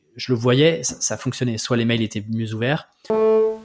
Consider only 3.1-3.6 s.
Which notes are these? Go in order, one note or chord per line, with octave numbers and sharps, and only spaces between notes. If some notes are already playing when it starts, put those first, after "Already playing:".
Already playing: A3